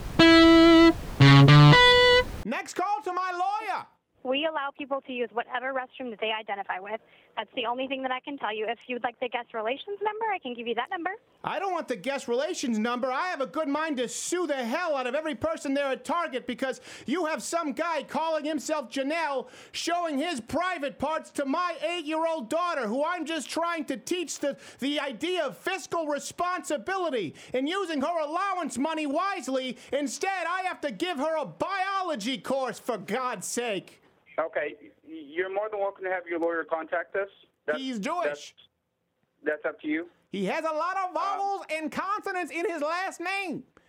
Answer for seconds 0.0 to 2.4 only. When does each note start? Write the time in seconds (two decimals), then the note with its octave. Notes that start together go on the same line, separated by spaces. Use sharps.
0.20 E4
1.21 C#3
1.48 D3
1.73 B4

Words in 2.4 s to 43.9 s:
Next call to my lawyer. We allow people to use whatever restroom that they identify with. That's the only thing that I can tell you. If you'd like the guest relations number, I can give you that number. I don't want the guest relations number. I have a good mind to sue the hell out of every person there at Target because you have some guy calling himself Janelle showing his private parts to my eight year old daughter, who I'm just trying to teach the, the idea of fiscal responsibility and using her allowance money wisely. Instead, I have to give her a biology course, for God's sake. Okay. You're more than welcome to have your lawyer contact us. That's, He's Jewish. That's, that's up to you. He has a lot of vowels and consonants in his last name.